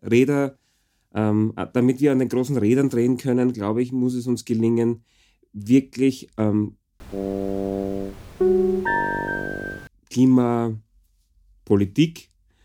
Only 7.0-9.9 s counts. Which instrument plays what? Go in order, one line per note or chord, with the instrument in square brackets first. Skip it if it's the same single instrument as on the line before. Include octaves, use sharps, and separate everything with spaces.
[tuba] G2
[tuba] G3 [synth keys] F#4
[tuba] G1 [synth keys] A#5 G6 A6
[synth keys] G6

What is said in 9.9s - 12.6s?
Klimapolitik,